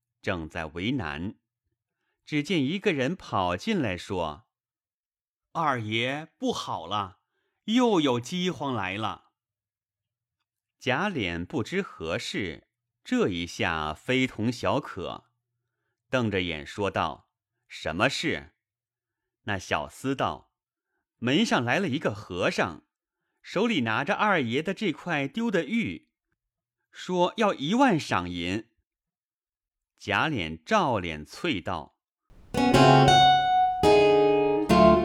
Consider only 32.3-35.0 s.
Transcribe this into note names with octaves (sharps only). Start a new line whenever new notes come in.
B3 C#4
C#3 A3 C4 C#4 F4 F#4
F#5
D3 D#4 G#4
D2 F#3 A3 F4